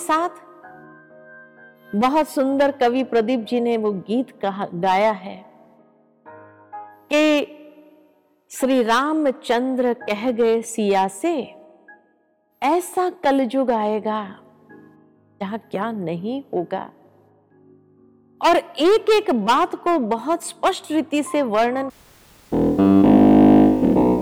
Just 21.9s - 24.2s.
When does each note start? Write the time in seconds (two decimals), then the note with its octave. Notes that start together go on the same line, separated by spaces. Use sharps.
22.52 E1
22.78 G2
23.03 G#1
23.81 D#1
23.95 B1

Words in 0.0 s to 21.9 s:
साथ, बहुत सुंदर कवि प्रदीप जी ने वो गीत कहा, गाया है कि श्री रामचंद्र कह गए सिया से, ऐसा कलयुग आएगा जहाँ क्या नहीं होगा। और एक एक बात को बहुत स्पष्ट रीति से वर्णन